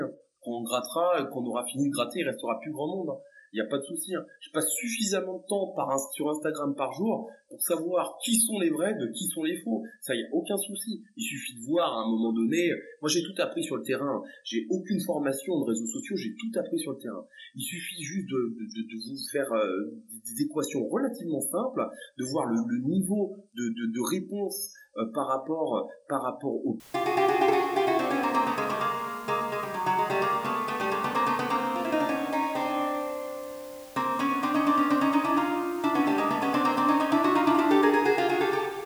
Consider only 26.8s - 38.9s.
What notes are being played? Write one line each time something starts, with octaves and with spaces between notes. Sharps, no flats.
F4 G4
F#4 G#4
F4 G4
F#4 G#4
F4 G4
A4
F#4 G#4
F4 G4
E4 F#4
C4 D4
B3 C#4
A#3 C4
A#3 C4
A3 B3
G#3 A#3
G3 A3
G#3 A#3
G#3 A#3
G#3
G3
F#3
F#3
G#3
G3 A3
G#3 A#3
A3 B3
A3 B3
G3 A3
G#3 A#3
A3 B3
A#3 C4
A3 B3
A3 B3
A#3 C4
F4
E4
D#4
D4
B3 C#4
C#4 D#4
C4 D4
A#3 C4
B3 C#4
C4 D4
C#4 D#4
C4 D4
B3 C#4
C4 D4
C#4 D#4
C#4 D#4
D4 E4
D#4 F4
D4 E4
B3 C#4
G3 A3
G#3 A#3
A3 B3
B3 C#4
C4 D4
A#3 C4
C4 D4
C#4 D#4
C#4 D#4
D4 E4
E4 F#4
D#4 F4
D4 E4
F4
D4 E4
G4 A4
G#4 A#4
G#4 A#4
F#4 G#4
F4 G4
F#4 G#4
G4 A4
G4 A4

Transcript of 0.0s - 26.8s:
Hein. On grattera, quand on aura fini de gratter, il restera plus grand monde. Il n'y a pas de souci. Hein. Je passe suffisamment de temps par sur Instagram par jour pour savoir qui sont les vrais, de qui sont les faux. Ça, il n'y a aucun souci. Il suffit de voir à un moment donné. Moi, j'ai tout appris sur le terrain. J'ai aucune formation de réseaux sociaux. J'ai tout appris sur le terrain. Il suffit juste de, de, de, vous faire euh, des, équations relativement simples, de voir le, le niveau de, de, de réponse euh, par rapport par rapport au